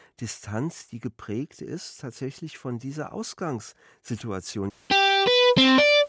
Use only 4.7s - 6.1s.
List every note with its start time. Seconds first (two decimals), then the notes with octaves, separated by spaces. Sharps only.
4.91 G4
5.27 B4
5.58 C4
5.78 D5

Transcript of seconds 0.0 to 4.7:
Distanz, die geprägt ist tatsächlich von dieser Ausgangssituation.